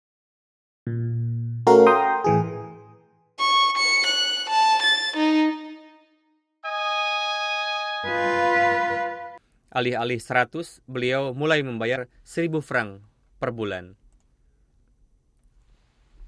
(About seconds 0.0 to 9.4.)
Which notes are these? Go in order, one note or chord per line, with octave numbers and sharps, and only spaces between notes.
A#2
A3 C#4 F#4 A#4 F5
G5 A#5 C6 D#6
A2 E3 G#4
C#6
C#7
F#6
A5
A6
D#4
D#5 G#5 D#6
F4 B4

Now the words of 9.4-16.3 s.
Alih-alih seratus, beliau mulai membayar seribu franc per bulan.